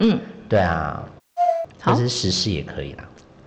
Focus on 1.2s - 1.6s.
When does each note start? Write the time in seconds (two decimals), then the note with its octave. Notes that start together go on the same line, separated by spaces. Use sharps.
1.38 F5
1.47 E5